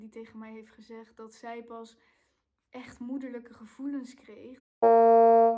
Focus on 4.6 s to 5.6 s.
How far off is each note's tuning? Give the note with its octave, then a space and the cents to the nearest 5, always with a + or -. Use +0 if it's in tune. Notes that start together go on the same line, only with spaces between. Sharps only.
A#3 -30